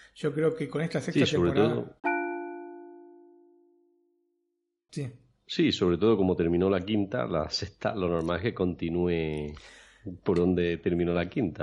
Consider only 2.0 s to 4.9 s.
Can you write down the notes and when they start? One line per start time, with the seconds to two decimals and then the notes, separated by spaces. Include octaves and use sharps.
2.04 D4 F4 F5 A5 F#6 D7